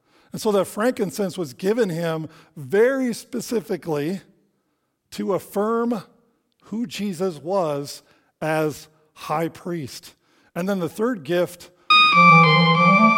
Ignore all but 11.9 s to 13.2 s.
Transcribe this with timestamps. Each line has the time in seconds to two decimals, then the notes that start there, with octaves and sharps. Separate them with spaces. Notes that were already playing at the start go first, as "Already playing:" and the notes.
Already playing: D#6
12.14 F3 D6
12.30 E3
12.46 D#3 C6
12.54 F3
12.62 E3
12.77 F3 D6
12.88 G3
12.98 A3